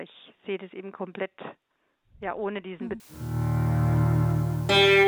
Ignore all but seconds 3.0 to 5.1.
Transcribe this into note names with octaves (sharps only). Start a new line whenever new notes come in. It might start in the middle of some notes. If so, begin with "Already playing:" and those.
D#2 A#2
G3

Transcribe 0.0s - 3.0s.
ich sehe das eben komplett, ja, ohne diesen mhm.